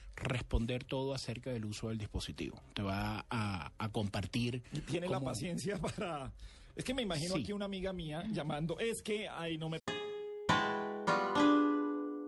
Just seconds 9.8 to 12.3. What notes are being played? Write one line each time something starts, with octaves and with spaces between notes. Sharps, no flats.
G#4
G#3 E4 F#4 B4 G5 A5
G3 B3 F4 F#4
D4 G#4 B4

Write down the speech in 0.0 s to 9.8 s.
responder todo acerca del uso del dispositivo. Te va a, a compartir. Tiene la paciencia para... Es que me imagino aquí una amiga mía llamando, es que, ay, no me...